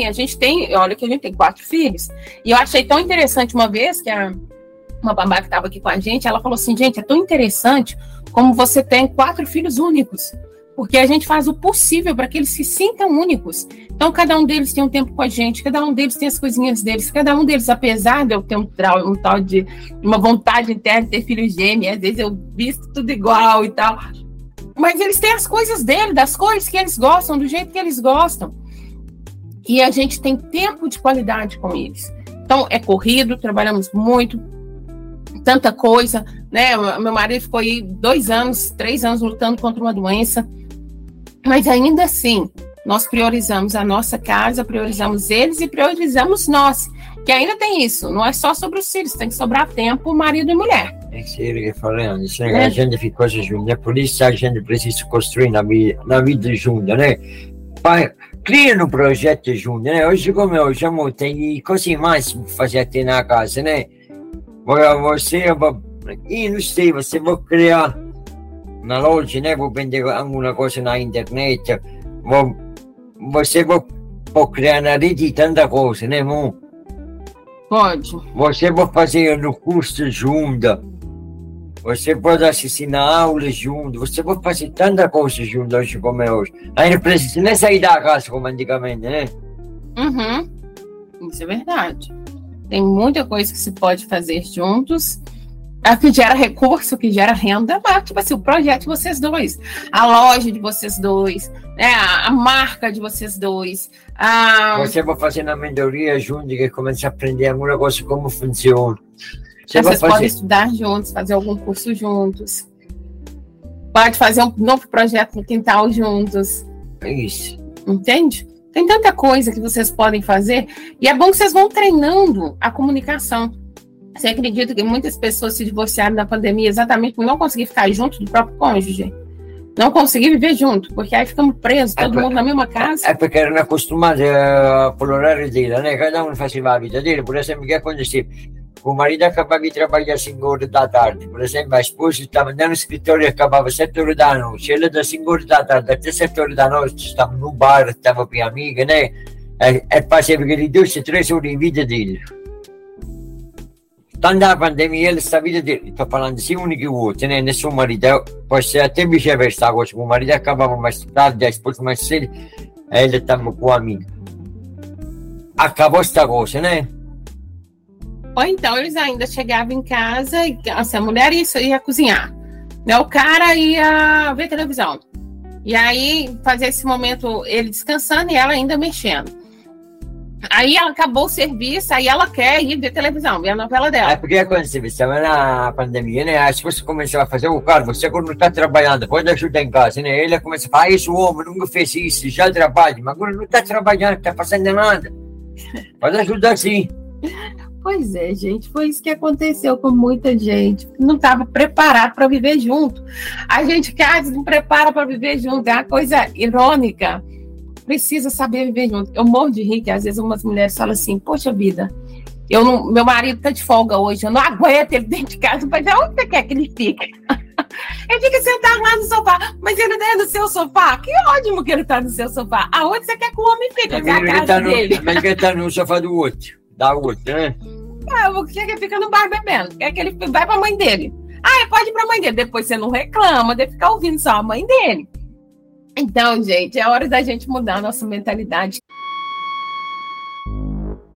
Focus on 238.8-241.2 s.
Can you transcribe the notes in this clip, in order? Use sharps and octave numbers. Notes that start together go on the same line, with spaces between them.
C#6
G#1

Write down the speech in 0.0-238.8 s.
a gente tem, olha que a gente tem quatro filhos, e eu achei tão interessante uma vez que a, uma babá que estava aqui com a gente, ela falou assim, gente, é tão interessante como você tem quatro filhos únicos, porque a gente faz o possível para que eles se sintam únicos. Então, cada um deles tem um tempo com a gente, cada um deles tem as coisinhas deles, cada um deles, apesar de eu ter um, trau- um tal de uma vontade interna de ter filhos gêmeos, às vezes eu visto tudo igual e tal, mas eles têm as coisas dele, das cores que eles gostam, do jeito que eles gostam. E a gente tem tempo de qualidade com eles. Então, é corrido, trabalhamos muito, tanta coisa, né? Meu marido ficou aí dois anos, três anos lutando contra uma doença, mas ainda assim, nós priorizamos a nossa casa, priorizamos eles e priorizamos nós. Que ainda tem isso, não é só sobre os filhos, tem que sobrar tempo marido e mulher. É sério que falando, isso, né? A gente ficou junto, né? Por isso a gente precisa construir na vida, na vida junto, né? Pai, cria um projeto junto, né? Hoje, como eu chamo, tem coisas mais para fazer aqui na casa, né? Você, e não sei, você vai criar na loja, né? Vou vender alguma coisa na internet, vou, você vai, vai criar na rede tanta coisa, né, amor? Pode. Você pode fazer no curso junto. Você pode assistir na aula junto. Você pode fazer tanta coisa junto hoje como é hoje. Aí não precisa nem sair da casa como antigamente, né? Uhum. Isso é verdade. Tem muita coisa que se pode fazer juntos. A que gera recurso, que gera renda, mas, tipo assim, o projeto de vocês dois, a loja de vocês dois, né, a, a marca de vocês dois. A... Você vai fazer na mentoria junto e começa a aprender alguma coisa como funciona. Você vocês fazer... podem estudar juntos, fazer algum curso juntos. Pode fazer um novo projeto no quintal juntos. É isso. Entende? Tem tanta coisa que vocês podem fazer e é bom que vocês vão treinando a comunicação. Você acredita que muitas pessoas se divorciaram na pandemia exatamente por não conseguir ficar junto do próprio cônjuge? Não conseguir viver junto, porque aí ficamos presos, todo é mundo na mesma casa. É porque eram acostumados uh, por horário dele, né? Cada um fazia a vida dele. Por exemplo, o que aconteceu? O marido acabava de trabalhar às 5 horas da tarde. Por exemplo, a esposa estava no escritório e acabava às 7 horas da noite. Ela das 5 horas da tarde até 7 horas da noite estava no bar, estava com a amiga, né? É, é aquele dois, três horas em vida dele. Quando a pandemia, ele sta vita sto parlando sia uno che vuole, né? nessun marito, può essere a te viceversa, cosa, o marido acabava mais tarde, a esposa mais cedo, e ele estava com a amiga. Acabou esta coisa, né? Ou então eles ainda chegavam em casa e assim, a mulher ia, ia cozinhar, né? o cara ia ver televisão. E aí fazia esse momento ele descansando e ela ainda mexendo. Aí ela acabou o serviço, aí ela quer ir ver televisão, ver a novela dela. É porque aconteceu, estava na pandemia, né? Aí você começou a fazer o cara, você quando está trabalhando, pode ajudar em casa, né? Ele começa a falar, ah, o homem nunca fez isso, já trabalha, mas agora não está trabalhando, não está fazendo nada. Pode ajudar sim. Pois é, gente, foi isso que aconteceu com muita gente. Não estava preparado para viver junto. A gente quase não prepara para viver junto. É uma coisa irônica precisa saber viver junto. Eu morro de rir que às vezes umas mulheres falam assim, poxa vida, eu não, meu marido tá de folga hoje, eu não aguento ele dentro de casa, mas onde você quer que ele fique? ele fica sentado lá no sofá, mas ele não é no seu sofá? Que ótimo que ele tá no seu sofá. Aonde você quer que o homem fique? Mas, tá no, ele tá no sofá do outro, da outra, né? Ah, o que ele fica no bar bebendo? Quer que ele vai pra mãe dele. Ah, pode ir pra mãe dele. Depois você não reclama de ficar ouvindo só a mãe dele. Então, gente, é hora da gente mudar a nossa mentalidade